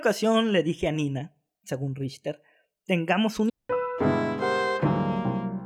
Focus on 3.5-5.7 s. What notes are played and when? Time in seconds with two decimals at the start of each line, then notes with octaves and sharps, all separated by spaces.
3.69 B4 E6
4.01 G2 B2 D3 G#3 E4
4.41 G4 A#4 C5 F#5
4.82 D2 G#2 E3 F#3 G3 A#3
5.25 C2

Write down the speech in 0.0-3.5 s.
ocasión le dije a Nina, según Richter, tengamos un